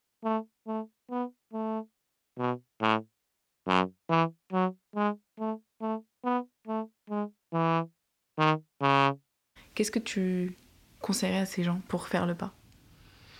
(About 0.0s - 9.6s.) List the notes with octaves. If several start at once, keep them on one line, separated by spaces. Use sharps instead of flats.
A3
A3
B3
A3
B2
A2
F#2
E3
F#3
G#3
A3
A3
B3
A3
G#3
E3
D#3
C#3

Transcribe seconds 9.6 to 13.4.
qu'est-ce que tu conseillerais à ces gens pour faire le pas?